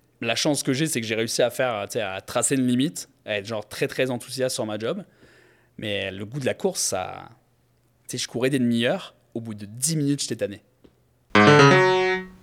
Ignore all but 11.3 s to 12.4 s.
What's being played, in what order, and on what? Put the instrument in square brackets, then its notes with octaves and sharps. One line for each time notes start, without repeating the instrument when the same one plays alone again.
[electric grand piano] G#2
D3
C#3
F#3